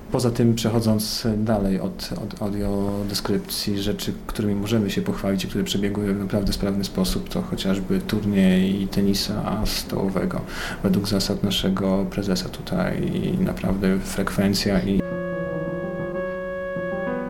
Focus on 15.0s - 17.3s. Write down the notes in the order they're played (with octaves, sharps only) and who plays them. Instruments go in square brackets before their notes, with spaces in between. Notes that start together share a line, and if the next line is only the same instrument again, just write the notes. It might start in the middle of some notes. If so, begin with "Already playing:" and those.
Already playing: [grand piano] F3 [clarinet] C#5
[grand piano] F3
E3
E3
D#3
F3
G3
F3
[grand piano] F#3 [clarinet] C#5
[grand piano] F3
G3
B3